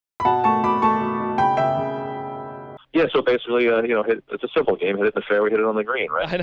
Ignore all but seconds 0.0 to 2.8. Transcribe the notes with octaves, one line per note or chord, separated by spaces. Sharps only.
B5
B2 F#5 A5
A3 A5 C#6
B2 B5 D6
A3 A5 C#6
B2
B2
C#3 G5 B5
C#3 E5 G5
C#3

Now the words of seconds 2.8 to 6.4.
yeah. So basically, uh, you know, hit, it's a simple game. Hit it in the fairway, hit it on the green, right?